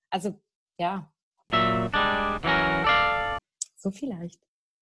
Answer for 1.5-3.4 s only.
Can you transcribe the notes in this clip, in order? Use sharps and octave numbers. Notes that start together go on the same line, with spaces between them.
A#2 F#3 E5
G3 G#3 D4
E3 F#3 C#4 A#4
A4 D5 F5